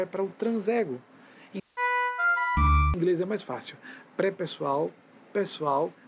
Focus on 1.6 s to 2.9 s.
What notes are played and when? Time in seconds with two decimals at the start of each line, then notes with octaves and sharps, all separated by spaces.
1.77 B4
2.19 F5
2.37 B5
2.57 D2 D6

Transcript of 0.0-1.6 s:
para o transego. Em